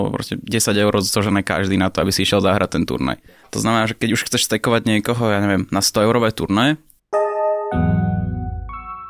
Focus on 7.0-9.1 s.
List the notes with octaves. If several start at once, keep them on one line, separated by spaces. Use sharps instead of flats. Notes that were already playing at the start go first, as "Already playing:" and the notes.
G#4 D#5 A5
G#1 E2 G#2 F#3 B3 F#5
C#6 E6